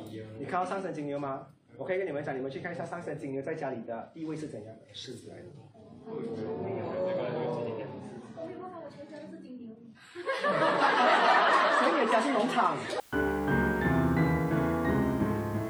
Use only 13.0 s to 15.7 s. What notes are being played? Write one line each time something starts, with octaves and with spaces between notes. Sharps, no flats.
D2 D3 G3 F#6
C#2 C#3 F#3 A#3 G6
E2 C3 F3 A6
D#2 C#3 E3 B6
E2 C#3 E3 A3
C#2 C3 F3 G#3 A#6
G#2 F3 A3
A2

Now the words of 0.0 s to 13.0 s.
你看到上升金牛吗？我可以跟你们讲，你们去看一下上升金牛在家里的地位是怎样的，狮子来的。所以你家是农场，